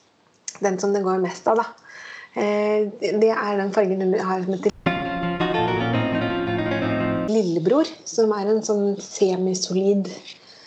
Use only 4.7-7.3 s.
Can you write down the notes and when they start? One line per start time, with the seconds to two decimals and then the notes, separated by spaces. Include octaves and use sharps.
4.86 F3 C#4 F4
5.05 F3
5.23 F3
5.40 F3 D#4 F#4
5.54 A#2 F4 A4
5.68 F#4 A#4
5.76 A#2 C#4 F4
5.93 A2 C4 D#4
6.12 F3 D#4
6.21 C#4 F4
6.30 F3
6.47 A2 F4
6.58 D#4
6.66 F3
6.71 C#4
6.82 A2 C4 D#4
7.00 F3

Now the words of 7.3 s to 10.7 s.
Lillebror, som er en sånn semisolid